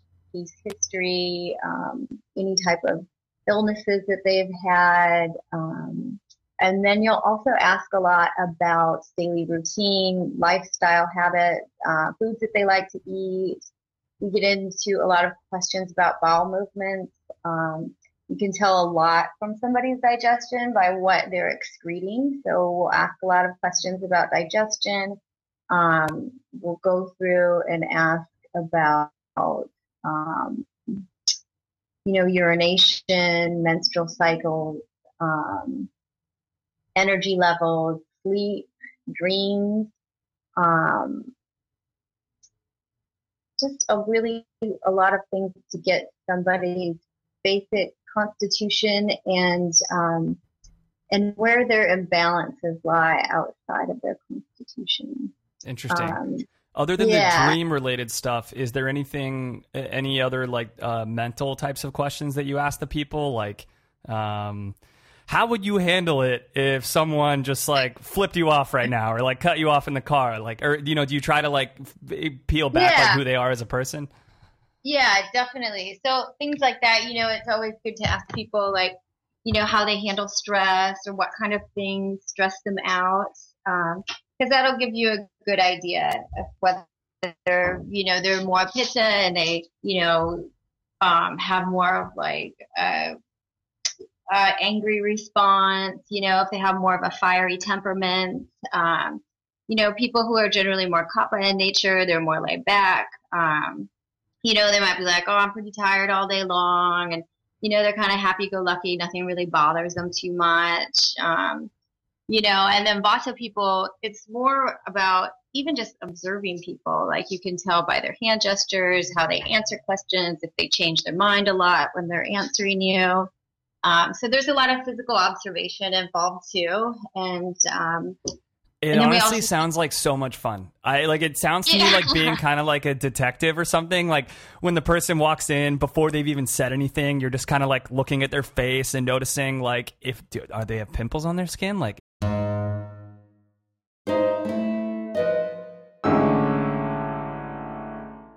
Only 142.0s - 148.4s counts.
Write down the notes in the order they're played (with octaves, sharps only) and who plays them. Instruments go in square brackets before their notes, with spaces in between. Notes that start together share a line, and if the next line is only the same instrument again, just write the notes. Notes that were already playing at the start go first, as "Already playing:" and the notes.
[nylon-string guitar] G#2
D#4 E4 C5
A3 E4
F3 B4 D#5
[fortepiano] A1 D3 G#3 C#4 E6